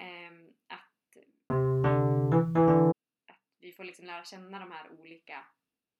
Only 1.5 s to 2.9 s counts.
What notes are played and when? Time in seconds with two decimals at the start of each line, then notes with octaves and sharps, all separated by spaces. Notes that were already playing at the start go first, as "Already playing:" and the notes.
Already playing: C3
1.84 D3
2.32 E3
2.56 E3
2.68 D3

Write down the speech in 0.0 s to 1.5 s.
Ehm, att,